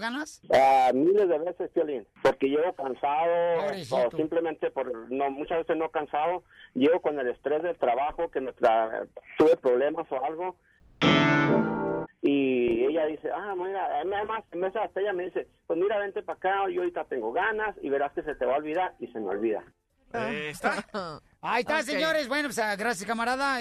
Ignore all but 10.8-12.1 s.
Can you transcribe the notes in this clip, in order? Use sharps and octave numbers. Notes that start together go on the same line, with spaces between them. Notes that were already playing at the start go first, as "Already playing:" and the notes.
E2 B2 D3 G#3 C#4 E4
E3 A3 D4 G4 A#4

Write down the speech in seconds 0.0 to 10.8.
ganas? Ah, miles de veces, Piolín, porque llego cansado Pobrecito. o simplemente por no muchas veces no cansado, llego con el estrés del trabajo que me tra- tuve problemas o algo